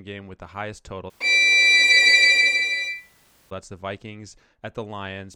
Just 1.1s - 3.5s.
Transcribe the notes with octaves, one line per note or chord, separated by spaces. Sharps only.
B6 D7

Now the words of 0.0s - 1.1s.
game with the highest total.